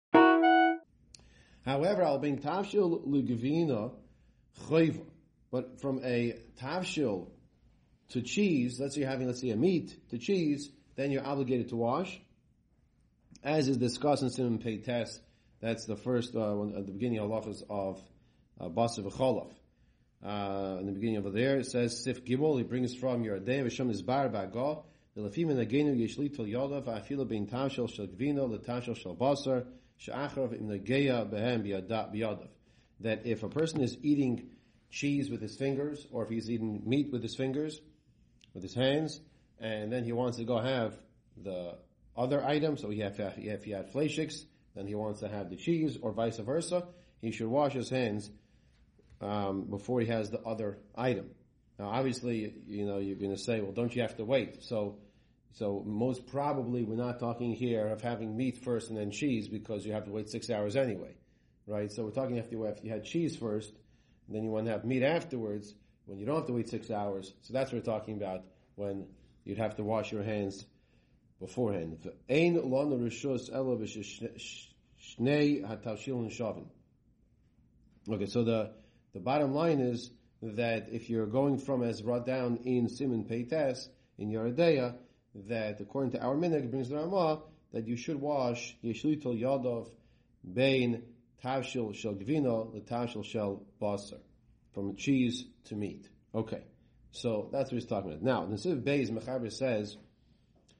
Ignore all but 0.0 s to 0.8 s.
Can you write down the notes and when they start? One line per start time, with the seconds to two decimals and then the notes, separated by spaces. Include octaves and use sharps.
0.15 E4 F#4 A#4
0.43 F#5